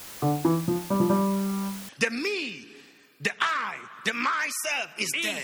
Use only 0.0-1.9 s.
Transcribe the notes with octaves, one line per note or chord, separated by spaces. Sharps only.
D3
E3
F3
G3
F3
G3